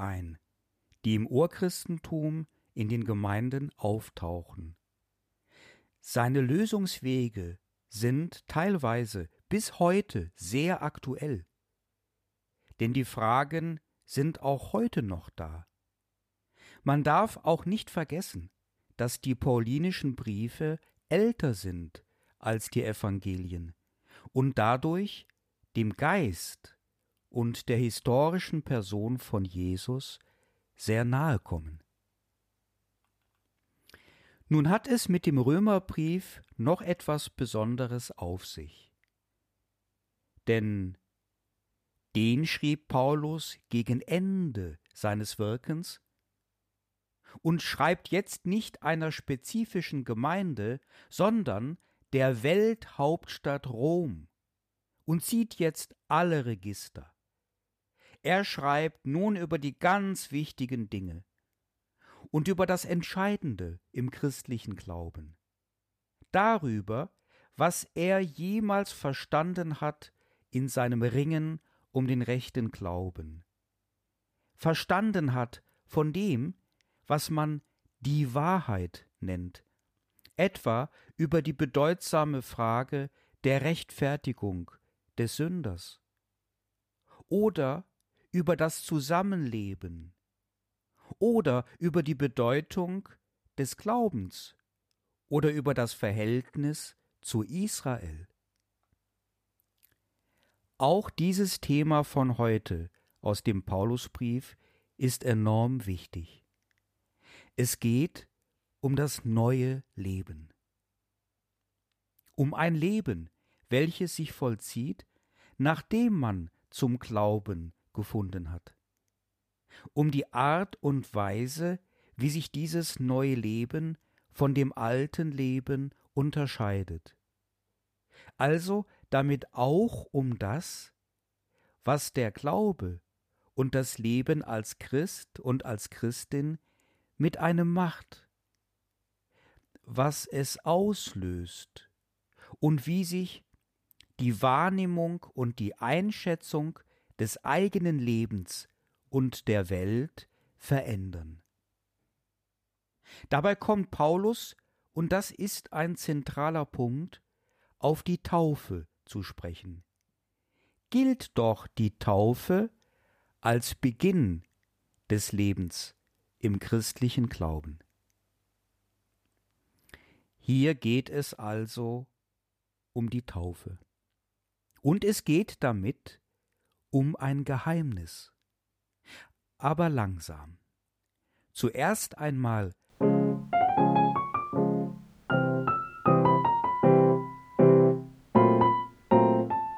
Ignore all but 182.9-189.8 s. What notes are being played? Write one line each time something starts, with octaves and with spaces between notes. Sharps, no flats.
C#3 F3 G#3
F5
F#5
G5
C#3 F3 G#3 G#5
G#5
C#6
D6
C#3 F3 G#3
C3 E3 G3 C4 F6
E6
C3 E3 G3 C4 D#6
B5
A#5
B5
C3 E3 G3 C4
C3 E3 G3 C4
A#2 F#3 A3 C4 F4 B5
B5
A#2 F#3 A3 C4 F4 A#5
A5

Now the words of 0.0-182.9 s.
ein, die im Urchristentum in den Gemeinden auftauchen. Seine Lösungswege sind teilweise bis heute sehr aktuell. Denn die Fragen sind auch heute noch da. Man darf auch nicht vergessen, dass die paulinischen Briefe älter sind als die Evangelien und dadurch dem Geist und der historischen Person von Jesus sehr nahe kommen. Nun hat es mit dem Römerbrief noch etwas Besonderes auf sich. Denn den schrieb Paulus gegen Ende seines Wirkens und schreibt jetzt nicht einer spezifischen Gemeinde, sondern der Welthauptstadt Rom und zieht jetzt alle Register. Er schreibt nun über die ganz wichtigen Dinge und über das Entscheidende im christlichen Glauben. Darüber, was er jemals verstanden hat in seinem Ringen um den rechten Glauben. Verstanden hat von dem, was man die Wahrheit nennt, etwa über die bedeutsame Frage der Rechtfertigung des Sünders oder über das Zusammenleben oder über die Bedeutung des Glaubens oder über das Verhältnis zu Israel. Auch dieses Thema von heute aus dem Paulusbrief ist enorm wichtig. Es geht um das neue Leben. Um ein Leben, welches sich vollzieht, nachdem man zum Glauben gefunden hat. Um die Art und Weise, wie sich dieses neue Leben von dem alten Leben unterscheidet. also damit auch um das, was der Glaube und das Leben als Christ und als Christin mit einem macht, was es auslöst und wie sich die Wahrnehmung und die Einschätzung des eigenen Lebens und der Welt verändern. Dabei kommt Paulus, und das ist ein zentraler Punkt, auf die Taufe zu sprechen. Gilt doch die Taufe als Beginn des Lebens im christlichen Glauben. Hier geht es also um die Taufe. Und es geht damit um ein Geheimnis. Aber langsam. Zuerst einmal